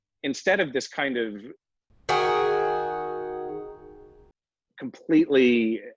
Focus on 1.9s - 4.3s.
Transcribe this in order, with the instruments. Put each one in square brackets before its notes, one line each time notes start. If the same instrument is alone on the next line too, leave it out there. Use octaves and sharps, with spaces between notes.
[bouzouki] D#3 F#4 G#4